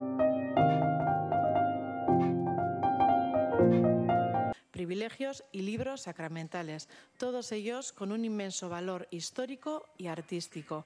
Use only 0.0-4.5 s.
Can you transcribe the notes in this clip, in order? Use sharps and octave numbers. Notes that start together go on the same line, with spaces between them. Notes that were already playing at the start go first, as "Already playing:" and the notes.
Already playing: C3 D5
D#5
C3 D#3 F5
F5
F5
G5
F5
D#5
F5
C3 F3 G5
G5
F5
G5
G5
F5
D#5
A#4
A#2 F3 C5
D#5
F5
G5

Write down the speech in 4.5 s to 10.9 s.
privilegios y libros sacramentales, todos ellos con un inmenso valor histórico y artístico.